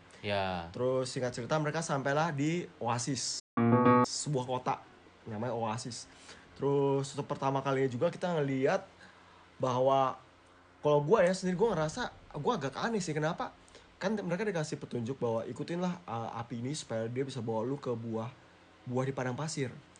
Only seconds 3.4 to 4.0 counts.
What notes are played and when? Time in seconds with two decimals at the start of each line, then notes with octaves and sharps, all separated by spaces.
3.57 A#2
3.72 B2
3.85 B2